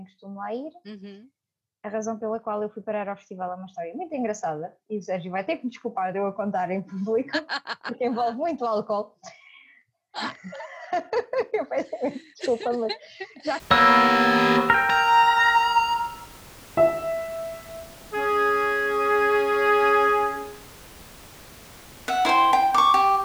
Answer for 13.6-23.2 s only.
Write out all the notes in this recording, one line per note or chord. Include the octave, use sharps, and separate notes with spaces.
A#3 B3 G4 C#5 E6
A#4 G5
A#5
E5
C#4 G#4
E5 F#5
E4 C5 G5 C6
G5
C#6 D6
G4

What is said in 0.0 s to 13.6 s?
costumo lá ir. Uhum. A razão pela qual eu fui parar ao festival é uma história muito engraçada e o Sérgio vai ter que me desculpar de eu a contar em público, porque envolve muito álcool. eu peço desculpa, mas já